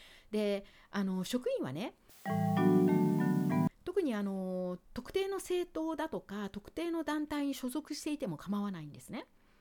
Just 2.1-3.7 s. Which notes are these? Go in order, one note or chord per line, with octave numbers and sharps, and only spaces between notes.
A2 E3 G3
F#3 B3 D4 F#4
D#3 F#3 A3
D3 F#3 B3
A2 E3 G3 B3